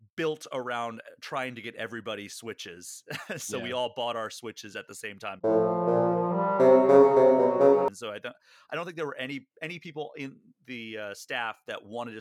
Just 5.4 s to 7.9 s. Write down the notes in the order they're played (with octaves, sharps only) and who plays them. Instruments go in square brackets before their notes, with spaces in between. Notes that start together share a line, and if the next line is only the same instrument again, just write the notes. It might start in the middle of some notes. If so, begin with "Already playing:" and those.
[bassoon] A2 [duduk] F3
[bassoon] A#2
[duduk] G3
[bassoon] C3 [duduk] F#3
[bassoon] C#3 [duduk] F#3
[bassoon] C3
B2
C#3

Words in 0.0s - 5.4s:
built around trying to get everybody switches. so yeah. we all bought our switches at the same time.